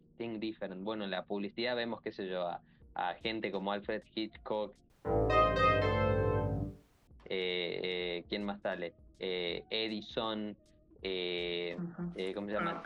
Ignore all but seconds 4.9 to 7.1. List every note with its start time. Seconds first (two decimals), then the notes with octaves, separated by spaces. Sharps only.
5.05 A1 G2 D3
5.29 C5 D#5
5.56 C5 D#5
5.81 A4 C5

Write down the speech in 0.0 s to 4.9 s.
think different. Bueno, en la publicidad vemos, qué sé yo, a, gente como Alfred Hitchcock,